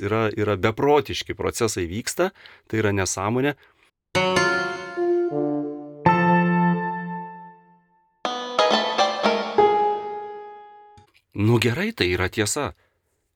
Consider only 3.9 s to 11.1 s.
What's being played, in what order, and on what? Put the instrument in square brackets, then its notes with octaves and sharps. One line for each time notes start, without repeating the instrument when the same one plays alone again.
[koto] F#3
F4
[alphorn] F4
D3
[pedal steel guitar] F3 A4 [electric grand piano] A5
[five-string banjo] B3
G#4 A#4 B4 D#5 G#5
A3 A4 A5 B5
C5 D5 G5
G#3 A3 A#4
[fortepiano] G#4